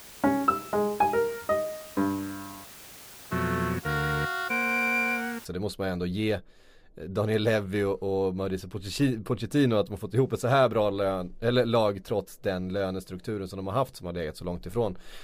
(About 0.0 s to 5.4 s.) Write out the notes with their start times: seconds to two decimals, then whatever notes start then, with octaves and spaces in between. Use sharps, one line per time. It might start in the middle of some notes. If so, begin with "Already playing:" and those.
0.24 C#4
0.48 E6
0.73 G#3
1.00 G#5
1.13 A#4
1.49 D#5
1.97 G2
3.32 F2 B2 F#3 A3
3.85 D2 F#4 A#4 F5
4.50 A#3 C5 F#5 D7